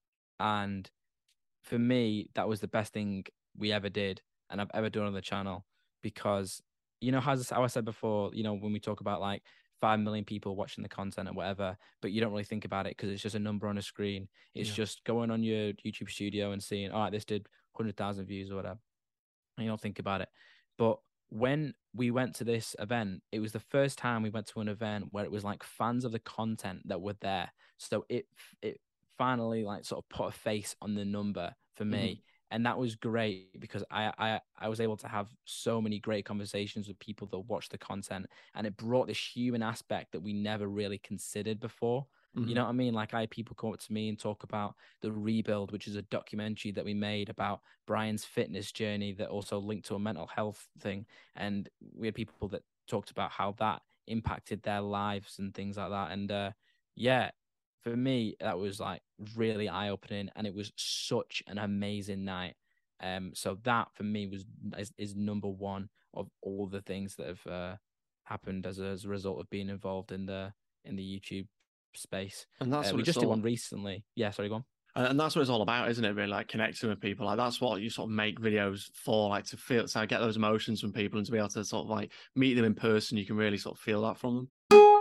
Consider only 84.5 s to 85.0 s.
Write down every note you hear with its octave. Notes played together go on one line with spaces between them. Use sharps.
G#4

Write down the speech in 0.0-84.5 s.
And for me, that was the best thing we ever did and I've ever done on the channel because you know how, I said before, you know, when we talk about like five million people watching the content or whatever, but you don't really think about it because it's just a number on a screen. It's Yeah. just going on your YouTube studio and seeing, all right, this did hundred thousand views or whatever. And you don't think about it. But when we went to this event, it was the first time we went to an event where it was like fans of the content that were there. So it it finally like sort of put a face on the number for me. Mm-hmm. And that was great because I, I I was able to have so many great conversations with people that watch the content and it brought this human aspect that we never really considered before. Mhm. You know what I mean? Like I had people come up to me and talk about the rebuild, which is a documentary that we made about Brian's fitness journey that also linked to a mental health thing. And we had people that talked about how that impacted their lives and things like that. And uh yeah, for me, that was like really eye opening and it was such an amazing night. Um so that for me was is, is number one of all the things that have uh happened as a, as a result of being involved in the in the YouTube space. and that's Uh, what we just did one recently. Yeah, sorry, go on. And that's what it's all about, isn't it? Really, like connecting with people. Like that's what you sort of make videos for, like to feel, to get those emotions from people, and to be able to sort of like meet them in person. You can really sort of feel that from them.